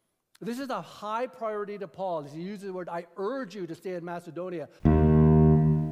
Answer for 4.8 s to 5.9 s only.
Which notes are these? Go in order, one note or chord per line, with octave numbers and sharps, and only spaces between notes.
D#2